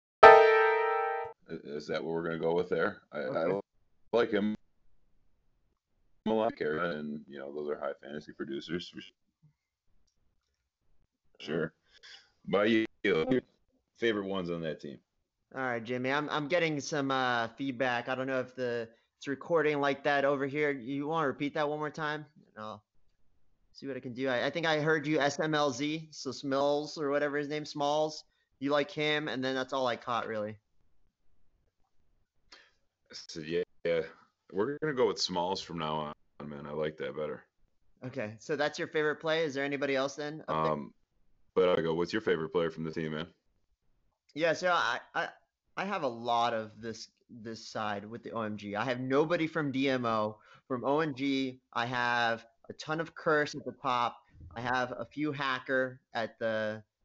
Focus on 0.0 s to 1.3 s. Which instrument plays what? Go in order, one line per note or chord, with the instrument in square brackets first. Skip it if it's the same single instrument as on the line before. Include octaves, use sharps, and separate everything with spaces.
[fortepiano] A4 A#4 D#5 E5 G5 A5